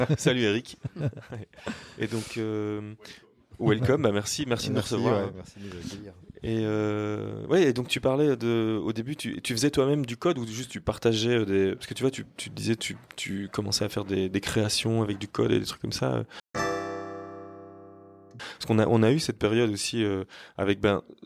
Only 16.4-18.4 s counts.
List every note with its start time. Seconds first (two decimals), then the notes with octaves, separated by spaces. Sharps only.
16.55 G2 E3 G4 A5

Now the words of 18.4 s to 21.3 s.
Parce qu'on a, on a eu cette période aussi euh, avec, ben,